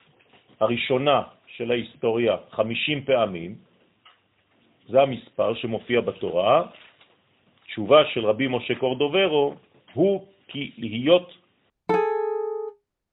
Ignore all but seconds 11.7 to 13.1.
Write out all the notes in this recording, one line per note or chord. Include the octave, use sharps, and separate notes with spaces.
G#4 A4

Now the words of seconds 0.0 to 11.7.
הראשונה של ההיסטוריה 50 פעמים, זה המספר שמופיע בתורה, תשובה של רבי משה קורדוברו הוא כי להיות